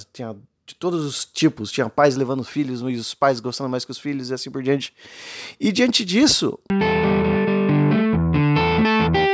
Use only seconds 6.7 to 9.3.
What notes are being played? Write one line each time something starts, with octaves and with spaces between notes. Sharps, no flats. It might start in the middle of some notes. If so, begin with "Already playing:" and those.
Already playing: G3
E2 A4
G3
G3
G3
D3
A3
E2
D3
E2 A4
A3
A4
E2
G4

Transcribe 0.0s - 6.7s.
tinha de todos os tipos, tinha pais levando filhos, e os pais gostando mais que os filhos e assim por diante. E diante disso,